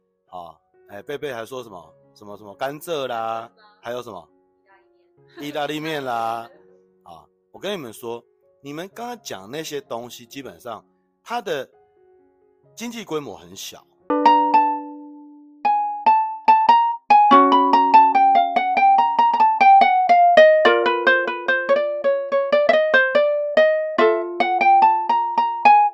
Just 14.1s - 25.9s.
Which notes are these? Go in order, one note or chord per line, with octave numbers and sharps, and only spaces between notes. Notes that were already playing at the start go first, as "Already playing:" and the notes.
Already playing: D4 B4
A#5
A5
G#5
A5
A5
A#5
G#5
C#4 F#4
B5
A#5
A5
G5
F5
F#5
G5
A#5
A#5
A#5
A5
G5
F#5
F5
D#5
F4 A#4 D5
B4
C5
B4
C5
C#5
D5
C#5
C#5
D5
E5
D#5
C5
D5
D#5
F4 A4 E5
F#5
G5
A5
A#5
A#5
G#5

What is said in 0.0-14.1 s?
啊，哎，贝贝还说什么什么什么甘蔗啦，还有什么意大利面啦，啊，我跟你们说，你们刚刚讲那些东西，基本上它的经济规模很小，